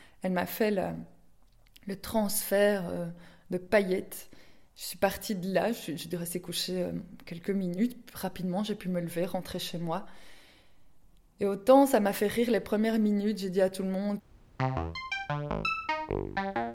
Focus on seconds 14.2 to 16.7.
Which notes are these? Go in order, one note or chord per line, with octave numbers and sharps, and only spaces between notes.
C3
E2
C6
G5
D3
G#1
E6
D#4
G1
G3
A#2